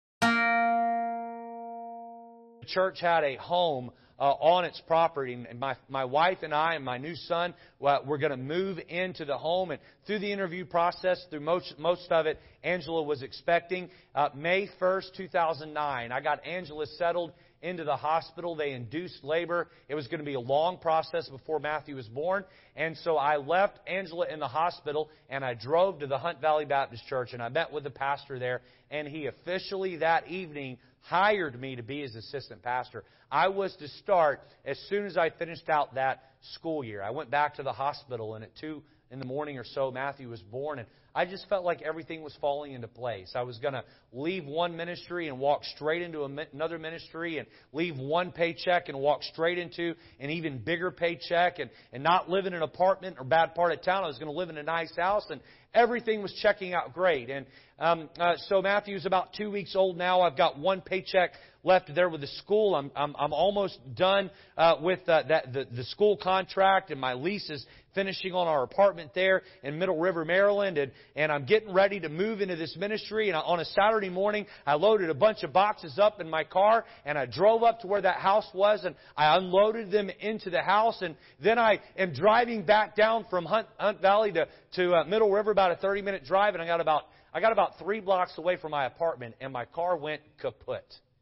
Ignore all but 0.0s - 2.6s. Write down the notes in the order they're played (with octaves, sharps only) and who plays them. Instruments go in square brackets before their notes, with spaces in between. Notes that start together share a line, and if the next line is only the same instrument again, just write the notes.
[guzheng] A#3 A#4